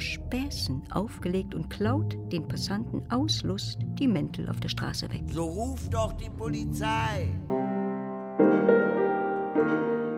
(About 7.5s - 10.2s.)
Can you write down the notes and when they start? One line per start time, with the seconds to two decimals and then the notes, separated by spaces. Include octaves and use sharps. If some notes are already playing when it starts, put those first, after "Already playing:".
Already playing: C3 G3 C4
8.39 D#3 G3 A#3 D#4 C5
8.68 A#4
8.97 G4
9.55 D#3 A#3 D#4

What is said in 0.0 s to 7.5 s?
Späßen aufgelegt und klaut den Passanten aus Lust die Mäntel auf der Straße weg. So ruf doch die Polizei.